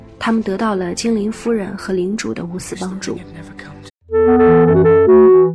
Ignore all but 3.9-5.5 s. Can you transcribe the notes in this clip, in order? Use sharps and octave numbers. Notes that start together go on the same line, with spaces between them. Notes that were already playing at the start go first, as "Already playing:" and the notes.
E2
A4
B3
A4
E3
F#2 A4
F#4
F#2 A4
A3 F#4
E3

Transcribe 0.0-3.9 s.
他们得到了精灵夫人和领主的无私帮助。